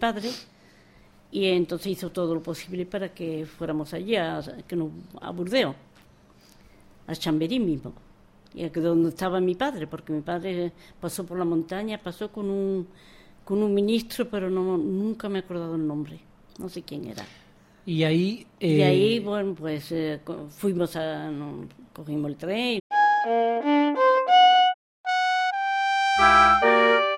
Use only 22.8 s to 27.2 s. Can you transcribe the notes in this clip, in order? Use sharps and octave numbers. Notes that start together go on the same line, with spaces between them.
G#5
A#3
D4
C5
F#5
F#5
G5
C#2 E4 G4 F5 G#5 E6
A#3 F#4 G4 A#4 D5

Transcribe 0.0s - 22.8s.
padre y entonces hizo todo lo posible para que fuéramos allí a, Burdeos, a Chamberí mismo, y a donde estaba mi padre, porque mi padre pasó por la montaña, pasó con un con un ministro, pero no nunca me he acordado el nombre, no sé quién era. y ahí Y eh, ahí, bueno, pues eh, fuimos a, no- cogimos el tren y